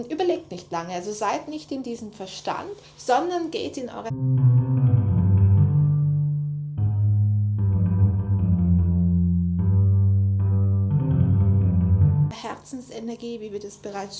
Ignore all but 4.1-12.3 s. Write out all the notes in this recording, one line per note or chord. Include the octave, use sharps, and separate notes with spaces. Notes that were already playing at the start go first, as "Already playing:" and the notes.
Already playing: C3
B2
C3
B2
G#2
G2
F2
G2
G2
D3
G#2
G2
F2
G2
G#2
G2
F2
F2
F2
G2
G2
D3
C3
F2
G2
G2
F2
G2
D3